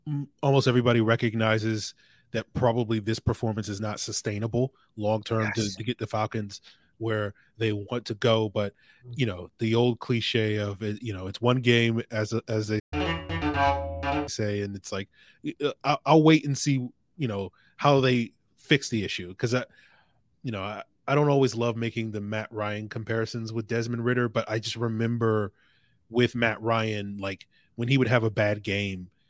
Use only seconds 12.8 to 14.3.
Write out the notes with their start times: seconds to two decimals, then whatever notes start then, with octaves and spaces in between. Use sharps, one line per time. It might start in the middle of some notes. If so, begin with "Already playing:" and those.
12.92 E2 D3
13.00 F#3
13.05 E3
13.29 F#2 E3
13.42 E2 D3
13.54 F#2 C#3
13.66 E2
14.03 C#3
14.12 D3